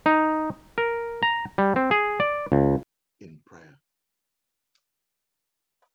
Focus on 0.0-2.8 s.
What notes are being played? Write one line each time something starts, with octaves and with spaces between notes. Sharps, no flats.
D#4
A#4
A#5
G3
C4
G#4
D5
C#2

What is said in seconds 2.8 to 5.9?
in prayer.